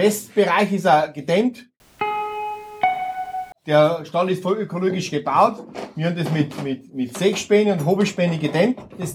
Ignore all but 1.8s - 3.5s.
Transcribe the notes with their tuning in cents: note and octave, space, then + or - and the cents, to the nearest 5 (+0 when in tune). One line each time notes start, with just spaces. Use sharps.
G#4 +25
F#5 +10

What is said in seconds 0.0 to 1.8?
Westbereich ist auch gedämmt.